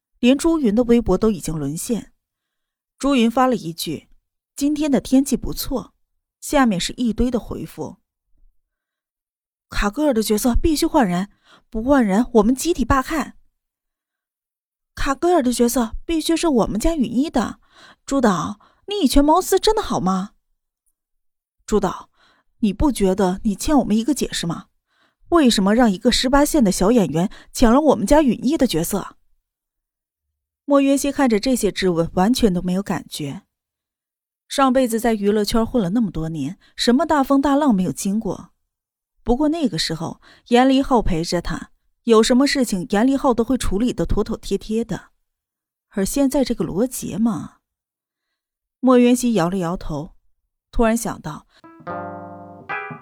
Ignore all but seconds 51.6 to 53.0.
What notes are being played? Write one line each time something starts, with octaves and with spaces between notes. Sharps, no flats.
E4
G2 F3
G4 G#4 B4 E5 G#5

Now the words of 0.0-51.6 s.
连朱云的微博都已经沦陷。朱云发了一句：“今天的天气不错。”下面是一堆的回复：“卡格尔的角色必须换人，不换人我们集体罢看。”卡格尔的角色必须是我们家允一的。朱导，你以权谋私真的好吗？朱导，你不觉得你欠我们一个解释吗？为什么让一个十八线的小演员抢了我们家允一的角色？莫云熙看着这些质问，完全都没有感觉。上辈子在娱乐圈混了那么多年，什么大风大浪没有经过？不过那个时候严离浩陪着他，有什么事情严离浩都会处理的妥妥帖帖的。而现在这个罗杰嘛，莫云熙摇了摇头。突然想到，